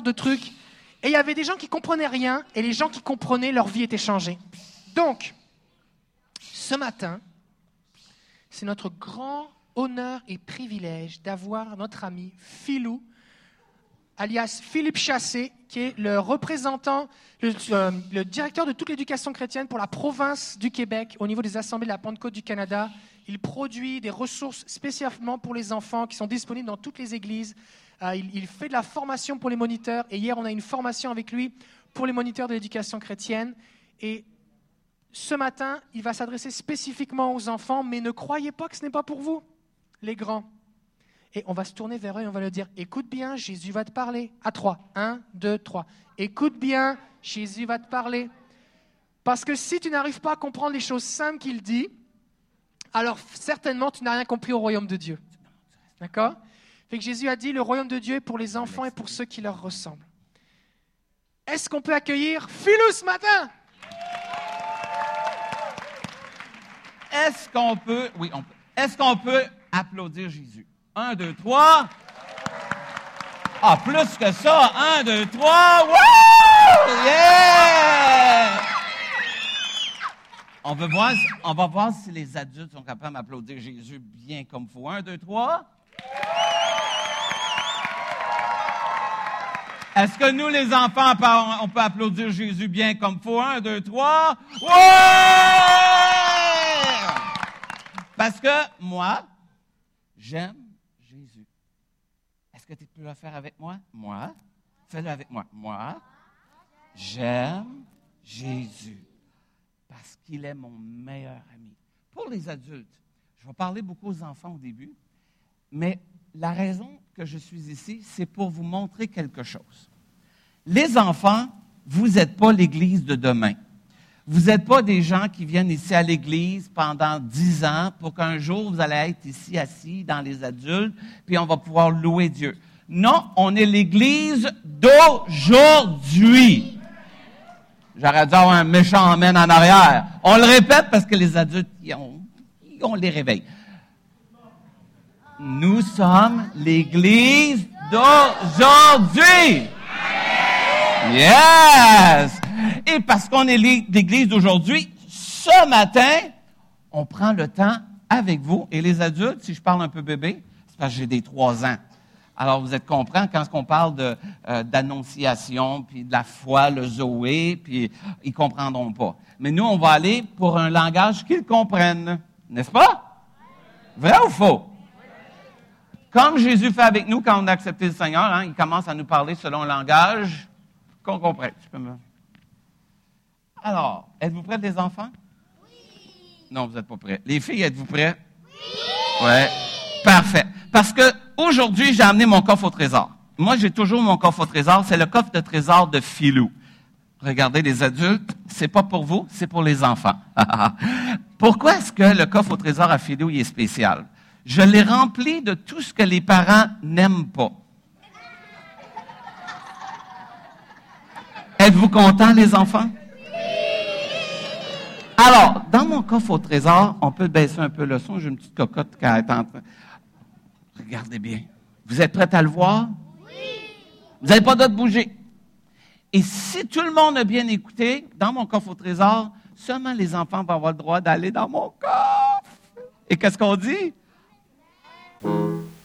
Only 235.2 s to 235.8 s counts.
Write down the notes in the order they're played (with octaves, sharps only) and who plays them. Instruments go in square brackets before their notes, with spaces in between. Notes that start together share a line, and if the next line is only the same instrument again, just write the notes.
[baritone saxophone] G#2 [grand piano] E3 G#3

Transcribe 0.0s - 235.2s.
de trucs. Et il y avait des gens qui comprenaient rien et les gens qui comprenaient, leur vie était changée. Donc, ce matin, c'est notre grand honneur et privilège d'avoir notre ami Philou, alias Philippe Chassé, qui est le représentant, le, euh, le directeur de toute l'éducation chrétienne pour la province du Québec au niveau des assemblées de la Pentecôte du Canada. Il produit des ressources spécialement pour les enfants qui sont disponibles dans toutes les églises. Euh, il, il fait de la formation pour les moniteurs et hier on a une formation avec lui pour les moniteurs de l'éducation chrétienne. Et ce matin, il va s'adresser spécifiquement aux enfants, mais ne croyez pas que ce n'est pas pour vous, les grands. Et on va se tourner vers eux et on va leur dire, écoute bien, Jésus va te parler. À trois. Un, deux, trois. Écoute bien, Jésus va te parler. Parce que si tu n'arrives pas à comprendre les choses simples qu'il dit, alors certainement tu n'as rien compris au royaume de Dieu. D'accord? Fait que Jésus a dit, le royaume de Dieu est pour les enfants et pour ceux qui leur ressemblent. Est-ce qu'on peut accueillir Philou ce matin? Est-ce qu'on peut, oui, on peut. Est-ce qu'on peut applaudir Jésus? Un, deux, trois. Ah, plus que ça. Un, deux, trois. On, veut voir, on va voir si les adultes sont capables d'applaudir Jésus bien comme faut. Un, deux, trois. Est-ce que nous, les enfants, on peut applaudir Jésus bien comme faut? Un, deux, trois. Parce que moi, j'aime que tu peux le faire avec moi? Moi? Fais-le avec moi. Moi, j'aime Jésus. Parce qu'il est mon meilleur ami. Pour les adultes, je vais parler beaucoup aux enfants au début, mais la raison que je suis ici, c'est pour vous montrer quelque chose. Les enfants, vous n'êtes pas l'Église de demain. Vous n'êtes pas des gens qui viennent ici à l'Église pendant dix ans pour qu'un jour vous allez être ici assis dans les adultes, puis on va pouvoir louer Dieu. Non, on est l'Église d'aujourd'hui. J'aurais dû avoir un méchant amène en arrière. On le répète parce que les adultes, ils ont- ils- on les réveille. Nous sommes l'Église d'aujourd'hui. Yes! Et parce qu'on est l'é- l'Église d'aujourd'hui, ce matin, on prend le temps avec vous. Et les adultes, si je parle un peu bébé, c'est parce que j'ai des trois ans. Alors, vous êtes compris quand on parle euh, d'annonciation, puis de la foi, le Zoé, puis ils comprendront pas. Mais nous, on va aller pour un langage qu'ils comprennent. N'est-ce pas? Vrai ou faux? Comme Jésus fait avec nous quand on a accepté le Seigneur, hein, il commence à nous parler selon le langage qu'on comprenne. Alors, êtes-vous prêts, les enfants? Oui. Non, vous n'êtes pas prêts. Les filles, êtes-vous prêts? Oui. Ouais. Parfait. Parce que aujourd'hui, j'ai amené mon coffre au trésor. Moi, j'ai toujours mon coffre au trésor. C'est le coffre de trésor de Philou. Regardez, les adultes, c'est pas pour vous, c'est pour les enfants. Pourquoi est-ce que le coffre au trésor à Philou il est spécial? Je l'ai rempli de tout ce que les parents n'aiment pas. Êtes-vous contents, les enfants? Alors, dans mon coffre au trésor, on peut baisser un peu le son. J'ai une petite cocotte qui est en train. Regardez bien. Vous êtes prêts à le voir? Oui. Vous n'avez pas d'autre bouger. Et si tout le monde a bien écouté, dans mon coffre au trésor, seulement les enfants vont avoir le droit d'aller dans mon coffre. Et qu'est-ce qu'on dit?